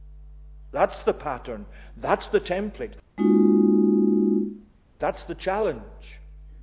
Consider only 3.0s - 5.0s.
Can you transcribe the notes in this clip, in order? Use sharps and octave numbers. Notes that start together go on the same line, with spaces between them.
G#3 A#3 C#4 D#4 F4 F#4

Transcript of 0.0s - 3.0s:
That's the pattern. That's the template.